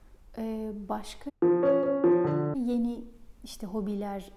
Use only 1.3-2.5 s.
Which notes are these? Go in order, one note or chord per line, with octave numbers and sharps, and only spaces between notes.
F3
C#4
C#4
F3
D3